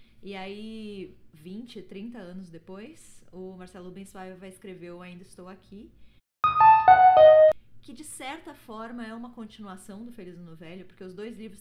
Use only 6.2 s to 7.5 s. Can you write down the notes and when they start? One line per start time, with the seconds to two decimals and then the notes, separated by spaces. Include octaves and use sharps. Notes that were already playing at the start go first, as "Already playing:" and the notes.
6.44 D#6
6.61 A5
6.88 F#5
7.17 D#5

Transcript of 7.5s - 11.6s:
que de certa forma é uma continuação do Feliz Ano Velho, porque os dois livros